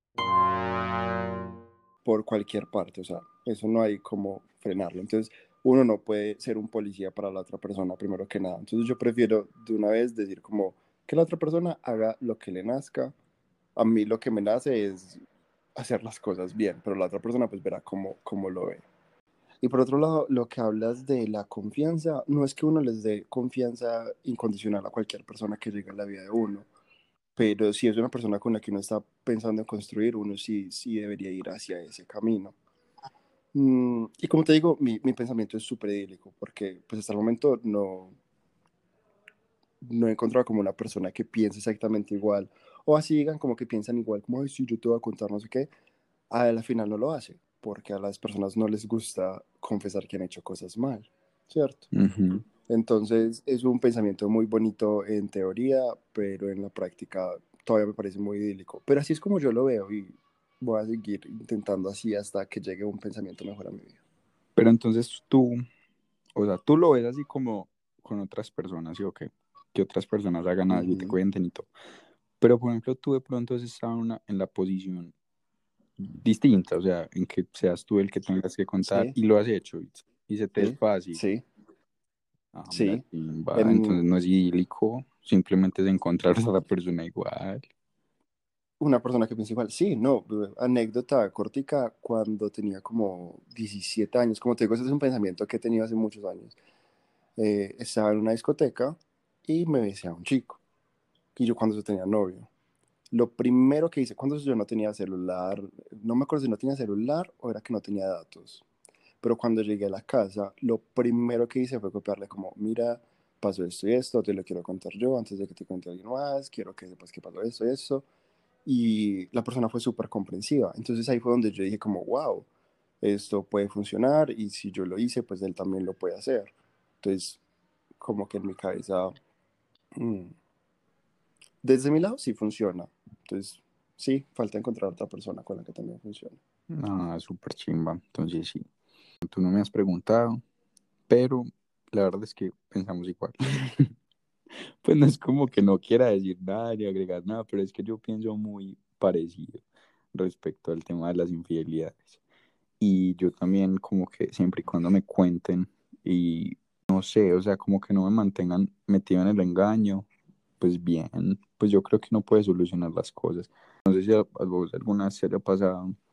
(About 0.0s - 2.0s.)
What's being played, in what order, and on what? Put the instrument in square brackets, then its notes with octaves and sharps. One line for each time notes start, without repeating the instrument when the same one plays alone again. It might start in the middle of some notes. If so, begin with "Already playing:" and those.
[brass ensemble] F#2 A#2 [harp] C6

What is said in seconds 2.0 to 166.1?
por cualquier parte. O sea, eso no hay como frenarlo. Entonces, uno no puede ser un policía para la otra persona, primero que nada. Entonces, yo prefiero de una vez decir como que la otra persona haga lo que le nazca. A mí lo que me nace es hacer las cosas bien, pero la otra persona pues verá cómo, cómo lo ve. Y por otro lado, lo que hablas de la confianza, no es que uno les dé confianza incondicional a cualquier persona que llegue a la vida de uno, pero si es una persona con la que uno está pensando en construir, uno sí, sí debería ir hacia ese camino. Mm, y como te digo, mi, mi pensamiento es súper idílico, porque pues hasta el momento no, no he encontrado como una persona que piense exactamente igual, o así digan como que piensan igual, como, ay, sí, yo te voy a contar no sé qué, a la final no lo hace, porque a las personas no les gusta confesar que han hecho cosas mal, ¿cierto? Ujú. Entonces es un pensamiento muy bonito en teoría, pero en la práctica todavía me parece muy idílico. Pero así es como yo lo veo y voy a seguir intentando así hasta que llegue un pensamiento mejor a mi vida. Pero entonces tú, o sea, tú lo ves así como con otras personas, ¿sí o qué? Que otras personas hagan algo y te cuenten y todo. Pero, por ejemplo, tú de pronto has estado en, una- en la posición distinta, o sea, en que seas tú el que tengas que contar Sí. y lo has hecho y, y se te es Sí, fácil. sí, Ah, sí. mira, chimba, En- entonces no es idílico, simplemente es encontrar a la persona igual. una persona que piensa igual. Sí, no, anécdota cortica, cuando tenía como 17 años, como te digo, ese es un pensamiento que he tenido hace muchos años. Eh, estaba en una discoteca y me besé a un chico. Y yo cuando yo tenía novio. Lo primero que hice, cuando yo no tenía celular, no me acuerdo si no tenía celular o era que no tenía datos. Pero cuando llegué a la casa, lo primero que hice fue copiarle como, mira, pasó esto y esto, te lo quiero contar yo antes de que te cuente alguien más, quiero que sepas que pasó esto y esto. Y la persona fue súper comprensiva. Entonces ahí fue donde yo dije como, wow, esto puede funcionar y si yo lo hice, pues él también lo puede hacer. Entonces, como que en mi cabeza, mm, desde mi lado sí funciona. Entonces, sí, falta encontrar otra persona con la que también funcione. Ah, súper chimba. Entonces, sí. Tú no me has preguntado, pero la verdad es que pensamos igual. pues no es como que no quiera decir nada ni agregar nada, pero es que yo pienso muy parecido respecto al tema de las infidelidades. Y yo también como que siempre y cuando me cuenten y no sé, o sea, como que no me mantengan metido en el engaño, pues bien, pues yo creo que no puede solucionar las cosas. No sé si a, vos alguna vez se haya pasado,